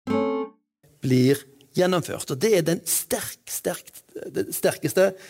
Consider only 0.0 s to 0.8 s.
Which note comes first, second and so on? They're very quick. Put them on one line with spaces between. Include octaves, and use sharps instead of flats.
C4 A3 C#4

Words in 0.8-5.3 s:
blir gjennomført. Og Det er den sterk, sterk, sterkeste